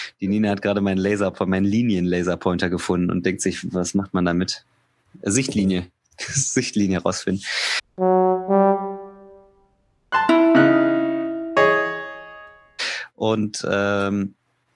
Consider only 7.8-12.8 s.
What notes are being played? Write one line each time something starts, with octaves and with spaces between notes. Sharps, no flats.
F#3
G3
A5 C6 F#6
E4
C#3 D#4 F#6
G#4 C#5 D#5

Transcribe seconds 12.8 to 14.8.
Und ähm,